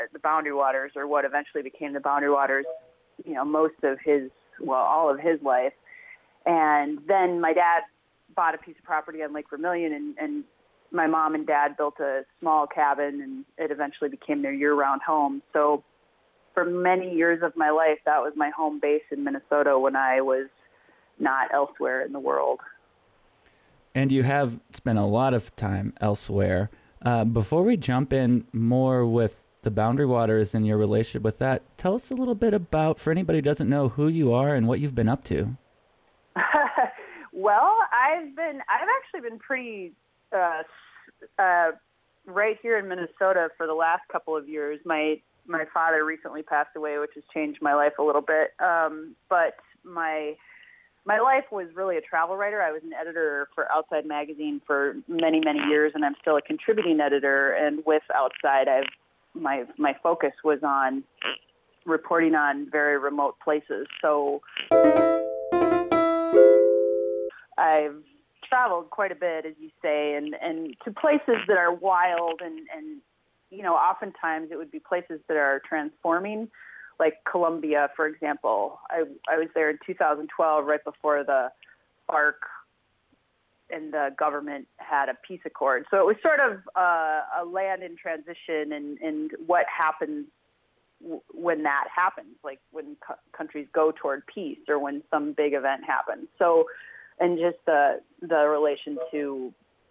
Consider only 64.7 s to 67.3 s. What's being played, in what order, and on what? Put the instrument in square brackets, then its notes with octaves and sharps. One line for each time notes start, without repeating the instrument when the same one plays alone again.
[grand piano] E4 [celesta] A4 C5 E5
[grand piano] D#4
E4
F4
E4
F4
E4
[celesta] F4 G#4 C5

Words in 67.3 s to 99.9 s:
I've traveled quite a bit, as you say, and and to places that are wild and and you know, oftentimes it would be places that are transforming, like Colombia, for example. I I was there in 2012, right before the FARC and the government had a peace accord. So it was sort of uh, a land in transition, and and what happens when that happens, like when co- countries go toward peace or when some big event happens. So, and just the the relation to